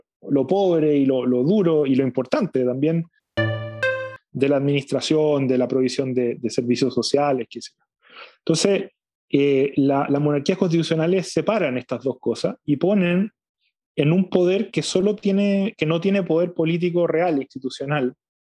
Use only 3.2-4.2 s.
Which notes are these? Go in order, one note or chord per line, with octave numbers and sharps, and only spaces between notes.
A2 D5
C5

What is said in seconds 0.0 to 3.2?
lo pobre y lo, lo, duro y lo importante también